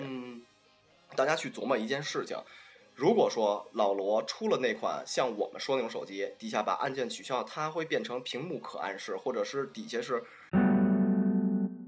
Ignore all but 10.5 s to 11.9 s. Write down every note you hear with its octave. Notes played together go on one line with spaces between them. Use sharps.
F#3 G3 A3 B3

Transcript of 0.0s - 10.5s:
嗯，大家去琢磨一件事情：如果说老罗出了那款像我们说那种手机，底下把按键取消，它会变成屏幕可暗示，或者是底下是，